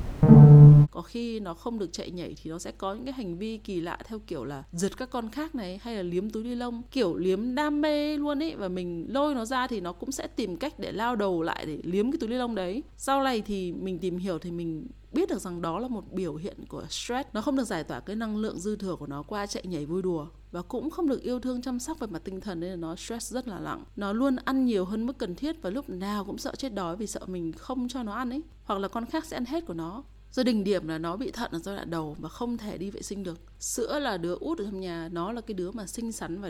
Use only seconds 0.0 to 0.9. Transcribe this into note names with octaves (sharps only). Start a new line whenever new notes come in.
D#3
A3
D3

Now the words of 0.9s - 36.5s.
Có khi nó không được chạy nhảy thì nó sẽ có những cái hành vi kỳ lạ theo kiểu là giật các con khác này, hay là liếm túi ni lông. Kiểu liếm đam mê luôn ấy và mình lôi nó ra thì nó cũng sẽ tìm cách để lao đầu lại để liếm cái túi ni lông đấy. Sau này thì mình tìm hiểu thì mình biết được rằng đó là một biểu hiện của stress. Nó không được giải tỏa cái năng lượng dư thừa của nó qua chạy nhảy vui đùa và cũng không được yêu thương chăm sóc về mặt tinh thần nên là nó stress rất là nặng. Nó luôn ăn nhiều hơn mức cần thiết và lúc nào cũng sợ chết đói vì sợ mình không cho nó ăn ấy, hoặc là con khác sẽ ăn hết của nó. Do đỉnh điểm là nó bị thận ở giai đoạn đầu và không thể đi vệ sinh được. Sữa là đứa út ở trong nhà, nó là cái đứa mà xinh xắn và